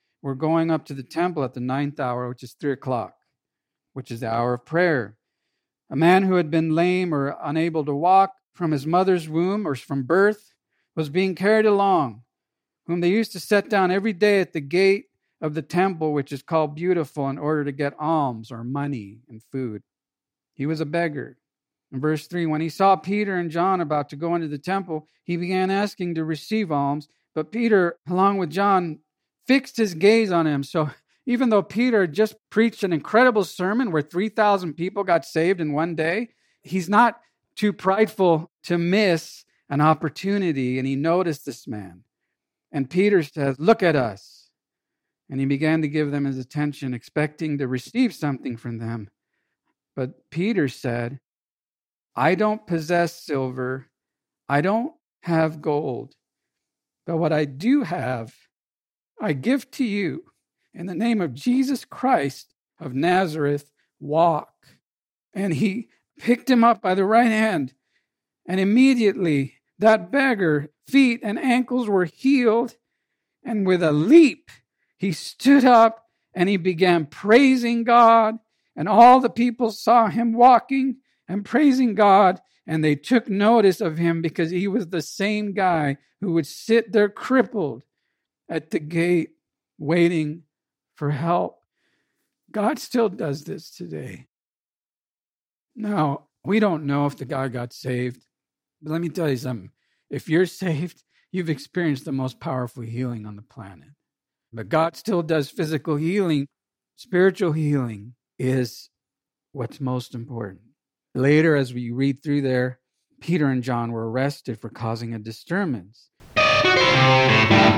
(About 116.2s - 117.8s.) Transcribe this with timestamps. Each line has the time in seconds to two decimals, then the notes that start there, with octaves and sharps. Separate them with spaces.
116.38 D5 D#5
116.65 F#4
116.77 E4 C5
116.95 C3
117.29 A2
117.51 A2 G3